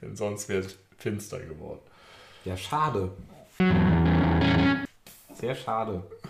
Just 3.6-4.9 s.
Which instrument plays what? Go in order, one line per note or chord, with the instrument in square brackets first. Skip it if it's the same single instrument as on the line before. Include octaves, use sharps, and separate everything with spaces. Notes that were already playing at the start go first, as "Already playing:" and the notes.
Already playing: [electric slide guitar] F#3
E2
E2
C#4
E2
C#4
C#4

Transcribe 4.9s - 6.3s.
Sehr schade.